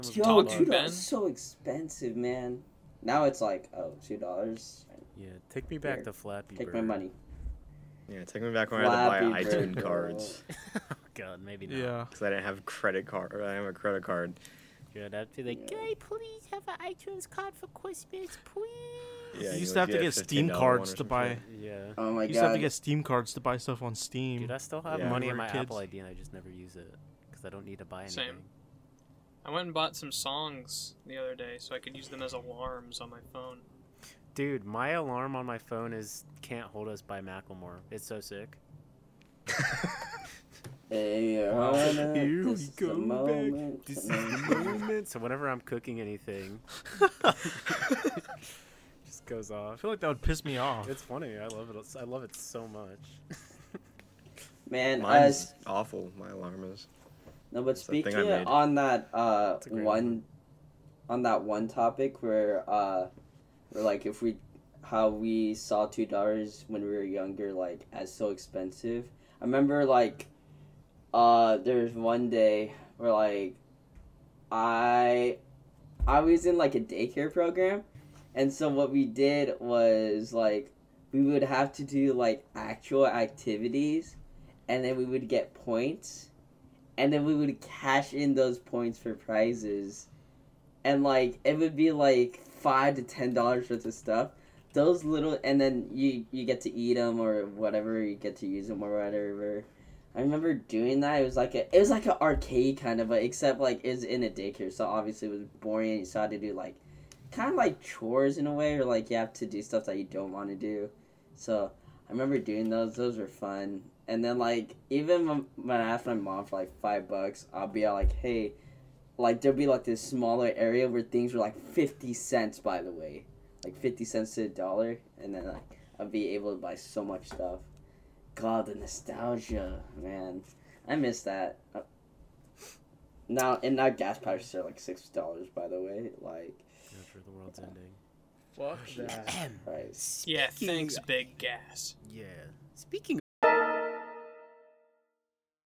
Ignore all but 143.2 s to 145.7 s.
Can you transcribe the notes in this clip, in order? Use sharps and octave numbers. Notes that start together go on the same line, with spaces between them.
A#4 D#5 E5 A5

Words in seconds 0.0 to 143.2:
was yo, $2. two dollars so expensive, man. Now it's like, oh, two dollars. Yeah. Take me back Here, to Flappy Take Bird. my money. Yeah, take me back when I had to buy Bird, iTunes cards oh God, maybe not. Yeah. because I didn't have credit card. I didn't have a credit card. Yeah, that'd be like, Yeah. Can I please have an iTunes card for Christmas, please? Yeah, you used to have to get Steam cards to buy. yeah. Oh my You used to have to get Steam cards to buy stuff on Steam. Dude, I still have Yeah. money in my were Apple. ID and I just never use it because I don't need to buy anything. Same. I went and bought some songs the other day so I could use them as alarms on my phone. Dude, my alarm on my phone is "Can't Hold Us" by Macklemore. It's so sick. Hey, Here Hannah, we this is the go back. This is the moment. So whenever I'm cooking anything, just goes off. I feel like that would piss me off. It's funny. I love it. I love it so much. Man, uh, Mine's awful. My alarm is. No, but It's the thing I speaking on that uh It's a great one, on that one topic where uh, where like if we, how we saw two dollars when we were younger like as so expensive. I remember like, uh, there was one day where like, I, I was in like a daycare program, and so what we did was like, we would have to do like actual activities, and then we would get points. And then we would cash in those points for prizes. And like it would be like five to ten dollars worth of stuff those little and then you you get to eat them or whatever you get to use them or whatever. I remember doing that it was like a it was like an arcade kind of but except like it was in a daycare so obviously it was boring you still had to do like kind of like chores in a way or like you have to do stuff that you don't want to do. So i remember doing those those were fun. And then like even when, when I asked my mom for like five bucks, I'll be like, hey, like there'd be like this smaller area where things were like fifty cents by the way, like fifty cents to a dollar, and then like i'd be able to buy so much stuff. God, the nostalgia, man, I miss that. Uh, Now and now gas prices are like six dollars by the way, like After the world's ending. Fuck that. right. Yeah, thanks, Big Gas. Yeah. Speaking